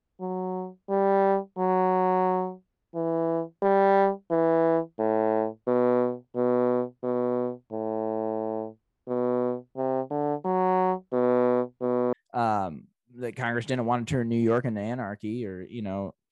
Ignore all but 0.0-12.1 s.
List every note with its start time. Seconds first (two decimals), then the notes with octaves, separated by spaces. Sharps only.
0.21 F#3
0.90 G3
1.58 F#3
2.95 E3
3.63 G3
4.31 E3
4.99 A2
5.67 B2
6.36 B2
7.04 B2
7.72 A2
9.08 B2
9.77 C3
10.11 D3
10.45 F#3
11.13 B2
11.82 B2